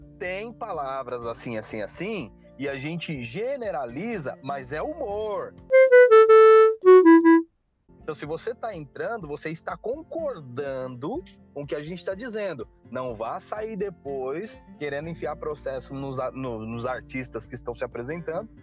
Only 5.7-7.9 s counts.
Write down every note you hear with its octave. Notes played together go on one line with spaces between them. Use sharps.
C5
B4
A4
A4
F#4
E4
E4